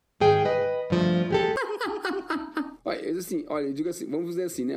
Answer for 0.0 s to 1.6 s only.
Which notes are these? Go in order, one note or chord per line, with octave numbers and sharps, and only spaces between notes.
G#2 D#3 G#4 G5
B4 D#5
G2 F3 A3
G#3 G4 A4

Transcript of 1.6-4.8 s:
olha, assim, olha, eu digo assim, vamos dizer assim, né?